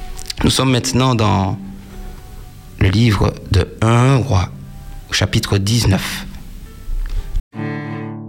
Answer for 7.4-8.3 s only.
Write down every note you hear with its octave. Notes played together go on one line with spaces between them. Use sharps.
A2 D3
A2